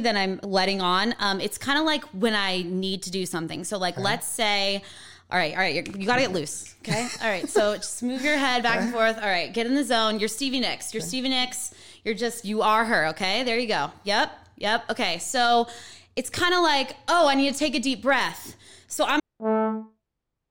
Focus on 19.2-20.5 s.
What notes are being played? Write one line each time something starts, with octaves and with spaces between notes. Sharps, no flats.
A3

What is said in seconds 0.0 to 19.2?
than I'm letting on. Um, it's kind of like when I need to do something. So, like, let's say, all right, all right, you got to get loose. Okay. All right. So just move your head back and forth. All right. Get in the zone. You're Stevie Nicks. You're Stevie Nicks. You're just, you are her. Okay. There you go. Yep. Yep. Okay. So it's kind of like, oh, I need to take a deep breath. So I'm